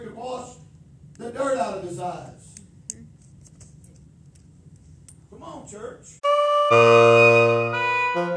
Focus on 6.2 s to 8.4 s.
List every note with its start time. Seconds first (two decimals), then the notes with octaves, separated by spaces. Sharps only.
6.24 D5
6.71 A#2 D#6
7.73 B4
8.15 F3